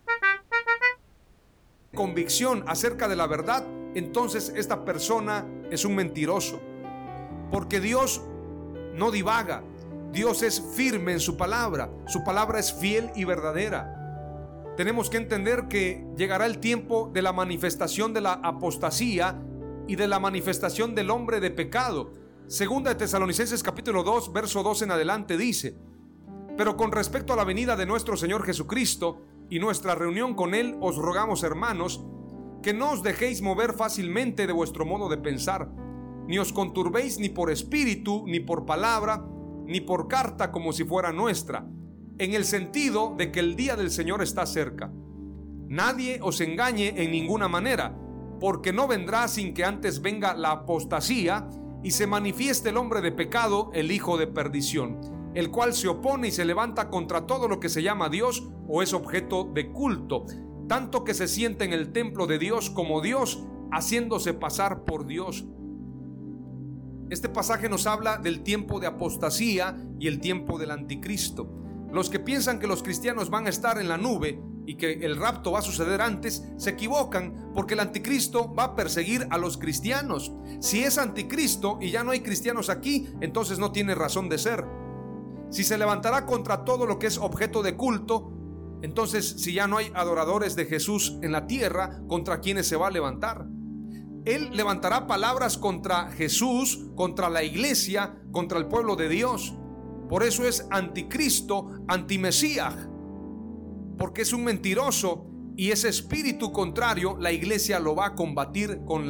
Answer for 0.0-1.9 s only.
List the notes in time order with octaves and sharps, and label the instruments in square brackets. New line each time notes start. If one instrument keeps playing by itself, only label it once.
[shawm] A#4
G4
A#4
A#4
B4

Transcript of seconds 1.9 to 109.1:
convicción acerca de la verdad, entonces esta persona es un mentiroso. Porque Dios no divaga, Dios es firme en su palabra, su palabra es fiel y verdadera. Tenemos que entender que llegará el tiempo de la manifestación de la apostasía y de la manifestación del hombre de pecado. Segunda de Tesalonicenses capítulo 2, verso 2 en adelante dice, pero con respecto a la venida de nuestro Señor Jesucristo y nuestra reunión con Él, os rogamos, hermanos, que no os dejéis mover fácilmente de vuestro modo de pensar, ni os conturbéis ni por espíritu, ni por palabra, ni por carta como si fuera nuestra, en el sentido de que el día del Señor está cerca. Nadie os engañe en ninguna manera, porque no vendrá sin que antes venga la apostasía y se manifieste el hombre de pecado, el hijo de perdición, el cual se opone y se levanta contra todo lo que se llama Dios o es objeto de culto, tanto que se siente en el templo de Dios como Dios, haciéndose pasar por Dios. Este pasaje nos habla del tiempo de apostasía y el tiempo del anticristo. Los que piensan que los cristianos van a estar en la nube y que el rapto va a suceder antes, se equivocan porque el anticristo va a perseguir a los cristianos. Si es anticristo y ya no hay cristianos aquí, entonces no tiene razón de ser. Si se levantará contra todo lo que es objeto de culto, entonces si ya no hay adoradores de Jesús en la tierra, ¿contra quienes se va a levantar? Él levantará palabras contra Jesús, contra la iglesia, contra el pueblo de Dios. Por eso es anticristo, antimesías, porque es un mentiroso y ese espíritu contrario la iglesia lo va a combatir con